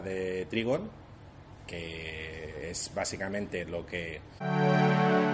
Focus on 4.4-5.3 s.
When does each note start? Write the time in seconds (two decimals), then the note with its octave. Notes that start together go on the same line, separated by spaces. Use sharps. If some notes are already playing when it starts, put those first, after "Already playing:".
Already playing: D3 F#3 A3 G5
4.86 F#5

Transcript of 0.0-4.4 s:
de Trigon que es básicamente lo que